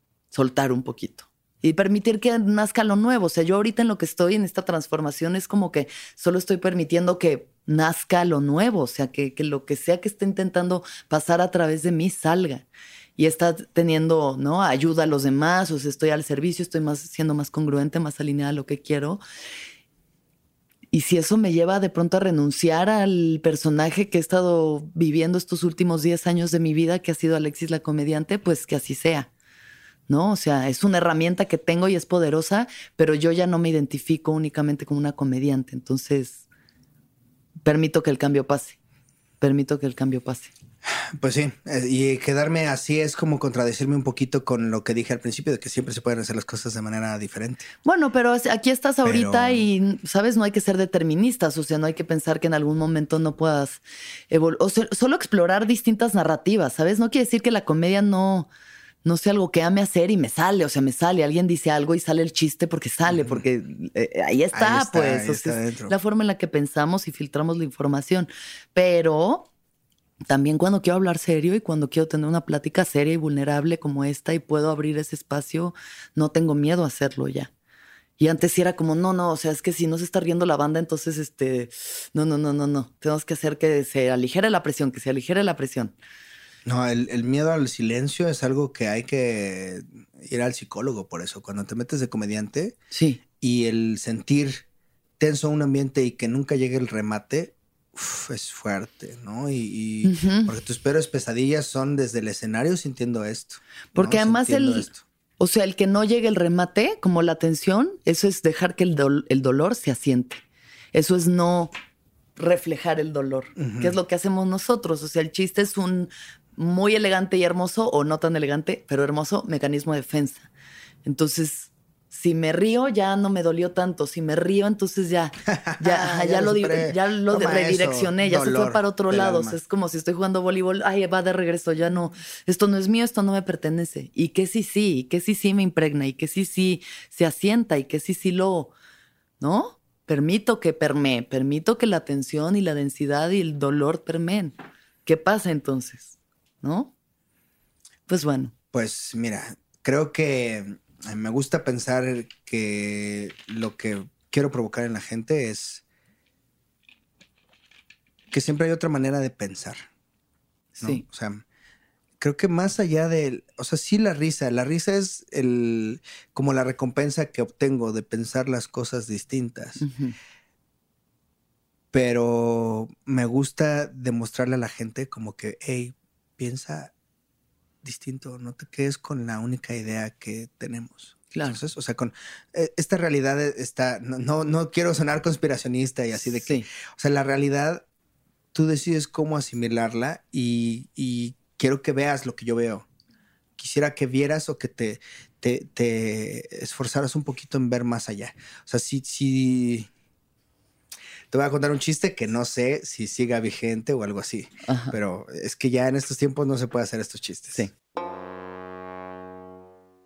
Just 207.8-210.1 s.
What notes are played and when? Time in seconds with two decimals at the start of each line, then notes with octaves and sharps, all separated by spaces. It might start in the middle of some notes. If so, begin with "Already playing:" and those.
207.97 F#2 F3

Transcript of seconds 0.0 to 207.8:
soltar un poquito y permitir que nazca lo nuevo. O sea, yo ahorita en lo que estoy en esta transformación es como que solo estoy permitiendo que nazca lo nuevo, o sea, que, lo que sea que esté intentando pasar a través de mí salga. Y está teniendo, ¿no? Ayuda a los demás, o sea, estoy al servicio, estoy más, siendo más congruente, más alineada a lo que quiero. Y si eso me lleva de pronto a renunciar al personaje que he estado viviendo estos últimos 10 años de mi vida, que ha sido Alexis la comediante, pues que así sea. ¿no? O sea, es una herramienta que tengo y es poderosa, pero yo ya no me identifico únicamente como una comediante. Entonces, permito que el cambio pase. Permito que el cambio pase. Pues sí, eh, y quedarme así es como contradecirme un poquito con lo que dije al principio, de que siempre se pueden hacer las cosas de manera diferente. Bueno, pero aquí estás ahorita y, ¿sabes? No hay que ser deterministas, o sea, no hay que pensar que en algún momento no puedas o solo explorar distintas narrativas, ¿sabes? No quiere decir que la comedia no, no sé, algo que ame hacer y me sale, o sea, me sale, alguien dice algo y sale el chiste porque sale, porque eh, ahí está, pues, es la forma en la que pensamos y filtramos la información. Pero también cuando quiero hablar serio y cuando quiero tener una plática seria y vulnerable como esta y puedo abrir ese espacio, no tengo miedo a hacerlo ya. Y antes era como, no, no, o sea, es que si no se está riendo la banda, entonces, este, no, no, no, no, no, tenemos que hacer que se aligere la presión, que se aligere la presión. No, el, miedo al silencio es algo que hay que ir al psicólogo por eso. Cuando te metes de comediante sí. y el sentir tenso un ambiente y que nunca llegue el remate, es fuerte, ¿no? Y, porque tus peores pesadillas son desde el escenario sintiendo esto. Porque además el... O sea, el que no llegue el remate, como la tensión, eso es dejar que el, el dolor se asiente. Eso es no reflejar el dolor, que es lo que hacemos nosotros. O sea, el chiste es un muy elegante y hermoso, o no tan elegante, pero hermoso mecanismo de defensa. Entonces, si me río, ya no me dolió tanto. Si me río, entonces ya, ya, ya, lo, ya lo redireccioné, ya se fue para otro lado. es como si estoy jugando voleibol, ay, va de regreso, ya no, esto no es mío, esto no me pertenece. Y que sí, sí, y que sí, sí me impregna, y que sí, sí se asienta, y que sí, sí lo, ¿no? Permito que permee, permito que la tensión y la densidad y el dolor permeen. ¿Qué pasa entonces? ¿no? Pues bueno. Pues mira, creo que me gusta pensar que lo que quiero provocar en la gente es que siempre hay otra manera de pensar. Sí. O sea, creo que más allá de, o sea, sí la risa, la risa es el, como la recompensa que obtengo de pensar las cosas distintas. Pero me gusta demostrarle a la gente como que, hey, piensa distinto, no te quedes con la única idea que tenemos. Claro. o sea, con eh, esta realidad está, no, no, quiero sonar conspiracionista y así de que, o sea, la realidad, tú decides cómo asimilarla y, quiero que veas lo que yo veo. Quisiera que vieras o que te, te, te esforzaras un poquito en ver más allá. O sea, si, si, te voy a contar un chiste que no sé si siga vigente o algo así. Pero es que ya en estos tiempos no se puede hacer estos chistes. Sí.